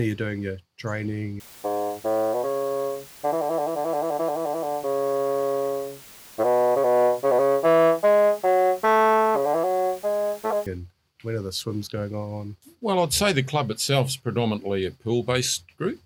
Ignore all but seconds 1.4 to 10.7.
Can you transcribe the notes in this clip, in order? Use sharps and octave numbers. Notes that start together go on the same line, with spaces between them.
G#2
A2
B2
C#3
D3
E3
D3
E3
D3
E3
D3
E3
D3
E3
D3
E3
D3
E3
D3
E3
D3
C#3
A2
B2
C#3
B2
C#3
B2
C#3
E3
G#3
F#3
A3
C#3
D3
E3
F#3
G#3
A3
G#3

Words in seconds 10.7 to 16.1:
and when are the swims going on? Well, I'd say the club itself is predominantly a pool based group,